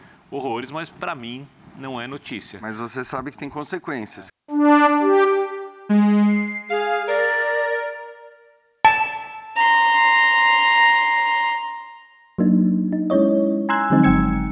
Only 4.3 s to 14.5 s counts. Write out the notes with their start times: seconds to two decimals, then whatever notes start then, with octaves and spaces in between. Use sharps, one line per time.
4.50 D4
5.02 G4
5.89 G#3
6.28 C7
6.70 G#4 F5
7.07 A#4 D5
8.85 A5
9.57 A#5 C6
12.38 F#3 A#3 D4 D#4
12.93 D#4
13.10 G#3 C#4 E4 C#5 D#5
13.69 G#5 A#5 C6 E6 F#6 G#6
13.90 D3 F3 F#3 G#3 C4 D#4
14.04 G1 G5 E6 G#6 C#7